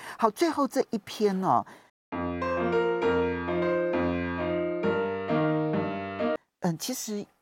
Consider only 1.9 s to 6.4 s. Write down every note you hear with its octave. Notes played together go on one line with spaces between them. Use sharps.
F2
C5
F3 A#3
A#4
F2 A#4
F3 D#4
C5
F2
F3 D#4
G2 A#4
D#3 A#3 D#4
G2
A#3 D#4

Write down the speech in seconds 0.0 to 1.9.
好，最后这一篇呢、哦，